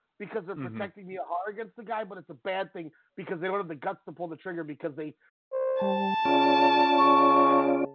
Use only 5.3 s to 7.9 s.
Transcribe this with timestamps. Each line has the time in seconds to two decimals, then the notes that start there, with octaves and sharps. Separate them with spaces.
5.52 C5
5.81 G3 A5
6.25 C#3 C#4 F4 D5
6.98 C#3 C#6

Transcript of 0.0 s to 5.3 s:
because they're Mhm. protecting Miyahara against the guy, but it's a bad thing because they don't have the guts to pull the trigger because they,